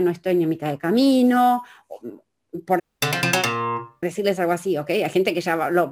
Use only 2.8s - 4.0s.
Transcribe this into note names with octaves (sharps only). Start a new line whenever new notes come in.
D3
F3
F3
F#3
A#2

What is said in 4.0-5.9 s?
decirles algo así, ¿ok? Hay gente que ya lo,